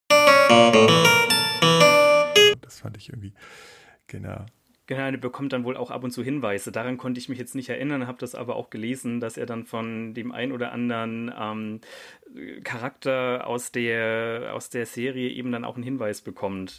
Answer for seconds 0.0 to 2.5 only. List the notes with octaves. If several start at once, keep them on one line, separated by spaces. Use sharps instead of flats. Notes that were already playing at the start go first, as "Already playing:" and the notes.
D4
C#4
A#2
A2
E3
A#4
A5
E3
D4
G#4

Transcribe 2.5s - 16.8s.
Das fand ich irgendwie, genau. Genau, er bekommt dann wohl auch ab und zu Hinweise. Daran konnte ich mich jetzt nicht erinnern, habe das aber auch gelesen, dass er dann von dem ein oder anderen ähm, Charakter aus der, aus der Serie eben dann auch einen Hinweis bekommt.